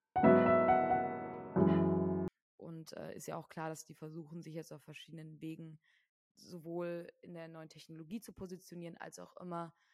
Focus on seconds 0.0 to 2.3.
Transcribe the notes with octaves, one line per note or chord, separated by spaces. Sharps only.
F#5
G#2 F#3 B3 E5
E5
F#5
F#5
F#2 E3 G#3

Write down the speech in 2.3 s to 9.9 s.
Und äh, ist ja auch klar, dass die versuchen, sich jetzt auf verschiedenen Wegen sowohl in der neuen Technologie zu positionieren, als auch immer